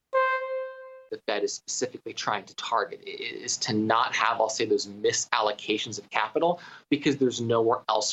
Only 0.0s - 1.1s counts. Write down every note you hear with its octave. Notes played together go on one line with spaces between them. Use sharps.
C5